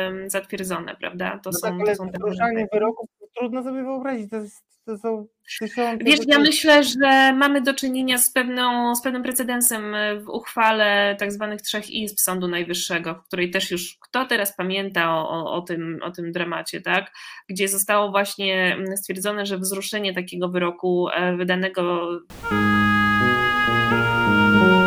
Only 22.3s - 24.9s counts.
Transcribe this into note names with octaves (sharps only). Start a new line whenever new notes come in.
A#4
G#2 G#4
B2
A#2
A#2 A#4
G#2
G#3
F#3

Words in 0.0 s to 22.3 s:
zatwierdzone, prawda? To no są, tak, to są te wyroków trudno sobie wyobrazić, to jest to są tysiące. Wiesz, ja myślę, że mamy do czynienia z, pewną, z pewnym precedensem w uchwale tak zwanych trzech izb Sądu Najwyższego, w której też już kto teraz pamięta o, o, o, tym, o tym dramacie, tak? Gdzie zostało właśnie stwierdzone, że wzruszenie takiego wyroku e, wydanego